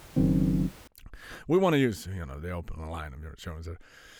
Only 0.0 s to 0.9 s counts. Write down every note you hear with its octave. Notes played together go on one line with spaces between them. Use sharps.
F#1 F#2 D#3 C4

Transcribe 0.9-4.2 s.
We want to use, you know, the open line of your show.